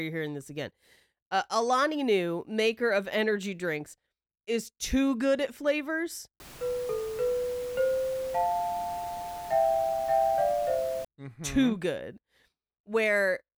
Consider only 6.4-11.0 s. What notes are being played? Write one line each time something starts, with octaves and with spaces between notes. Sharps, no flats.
B4
A4
B4
C5
F5 A5
E5 G5
E5 G5
D5 F5
C5 E5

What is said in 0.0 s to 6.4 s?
you're hearing this again. Uh, Alani Nu, maker of energy drinks, is too good at flavors.